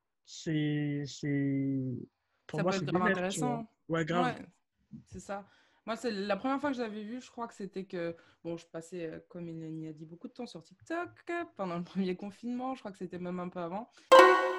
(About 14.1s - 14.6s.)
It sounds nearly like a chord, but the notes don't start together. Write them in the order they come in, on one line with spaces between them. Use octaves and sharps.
C5 B5 F#4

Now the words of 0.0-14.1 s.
c'est pour ça moi, peut être grave intéressant. Ouais, grave. Ouais, c'est ça. Moi, c'est la première fois que j'avais vu, je crois que c'était que, bon, je passais, euh, comme il y a dit, beaucoup de temps sur TikTok pendant le premier confinement, je crois que c'était même un peu avant.